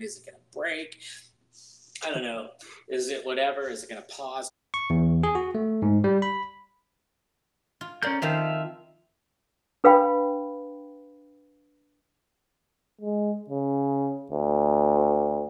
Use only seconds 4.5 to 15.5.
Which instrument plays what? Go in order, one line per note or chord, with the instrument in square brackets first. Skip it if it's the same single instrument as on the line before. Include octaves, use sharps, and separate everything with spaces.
[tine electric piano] C#6
E2
G#4
F#4
A3
G#2
G3
B5
[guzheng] F4
[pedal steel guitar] C#4 D5 G6 [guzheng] A#4 C6
[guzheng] D#3 F3 C4 [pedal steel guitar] F4 E5 F5
[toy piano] D4 B4 F5 G5 B5
[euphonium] G#3
C#3
D2